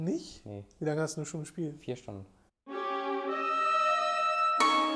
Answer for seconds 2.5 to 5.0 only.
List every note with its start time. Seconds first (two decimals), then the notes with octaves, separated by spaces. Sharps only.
2.70 C#4 G4
3.30 D#5 E6
3.87 F5
4.60 C#4 D#4 C#6